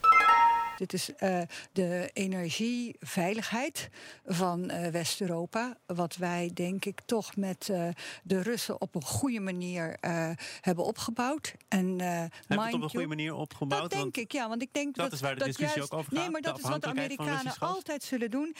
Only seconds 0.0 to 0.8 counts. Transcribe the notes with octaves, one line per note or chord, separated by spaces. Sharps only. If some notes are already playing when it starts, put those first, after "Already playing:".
E6
C6
G#5
A#5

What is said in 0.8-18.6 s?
Dit is de energieveiligheid van West-Europa. Wat wij denk ik toch met de Russen op een goede manier hebben opgebouwd. En, hebben het op een goede manier opgebouwd? Dat denk ik, ja. Want ik denk dat, dat is waar de discussie juist, ook over gaat. Nee, maar dat is wat de Amerikanen altijd zullen doen.